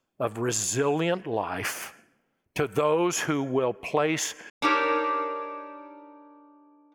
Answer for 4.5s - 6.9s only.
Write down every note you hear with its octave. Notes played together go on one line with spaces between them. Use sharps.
D4 D#4 G4 A#4 C#5